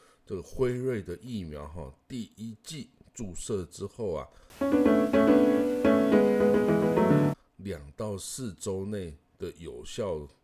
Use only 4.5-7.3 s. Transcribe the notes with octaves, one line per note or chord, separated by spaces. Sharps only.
C#4
B3 D4
A3 C#4
A3 C#4
B3 D4
A3 C#4
G#3 B3
G#3 B3
G#3 B3
E3 G#3
G#3 B3
F#3 A3
D3